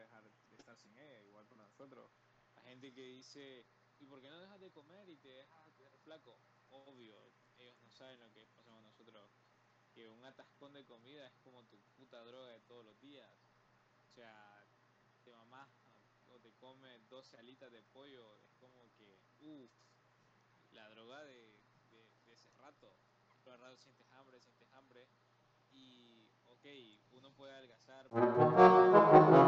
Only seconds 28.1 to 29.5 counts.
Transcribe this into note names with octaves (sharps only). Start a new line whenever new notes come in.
A#2
B2
B2 D#3
F#3 A#3
E3 G#3
D#3 F#3
C#3 E3